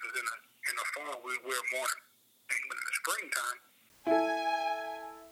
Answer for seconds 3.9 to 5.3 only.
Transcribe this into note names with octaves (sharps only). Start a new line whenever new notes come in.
E4 A4 G#5